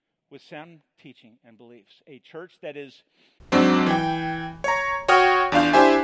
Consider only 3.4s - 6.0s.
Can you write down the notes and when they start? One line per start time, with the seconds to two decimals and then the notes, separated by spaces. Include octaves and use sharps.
3.52 G#2 F#3 C4 D4
3.87 E3 G5
4.64 C#5 A#5
5.08 F#4 C#5 G5 D#6 F6
5.52 E2 D4 F4 F5 G6
5.73 D4 E4 G4 C5 E5 G#5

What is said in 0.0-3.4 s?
with sound teaching and beliefs. A church that is